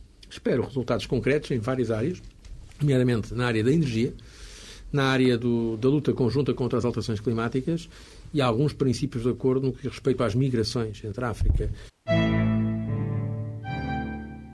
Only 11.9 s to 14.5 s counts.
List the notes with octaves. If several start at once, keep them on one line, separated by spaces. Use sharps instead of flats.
A1 A2 E3 E5
A1 G2 D3
D2 C3 E3 G5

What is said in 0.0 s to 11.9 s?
Espero resultados concretos em várias áreas, nomeadamente na área da energia, na área do- da luta conjunta contra as alterações climáticas e alguns princípios de acordo no que diz respeito às migrações entre a África